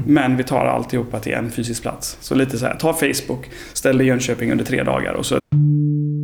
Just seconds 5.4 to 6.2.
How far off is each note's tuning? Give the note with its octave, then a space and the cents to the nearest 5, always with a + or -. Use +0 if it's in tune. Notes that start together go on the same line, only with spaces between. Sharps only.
D3 +15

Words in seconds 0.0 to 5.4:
Men vi tar alltihopa till en fysisk plats. Så lite så här, ta Facebook, ställ dig i Jönköping under tre dagar och så